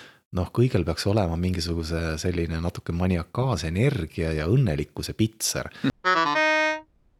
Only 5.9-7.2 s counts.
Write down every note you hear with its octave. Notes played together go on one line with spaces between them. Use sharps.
F#3
E3
D3
D#4